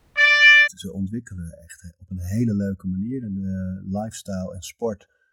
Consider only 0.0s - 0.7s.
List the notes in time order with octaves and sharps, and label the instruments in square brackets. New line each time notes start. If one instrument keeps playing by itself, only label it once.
[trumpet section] D5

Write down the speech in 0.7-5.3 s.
ze ontwikkelen echt op een hele leuke manier. En de lifestyle en sport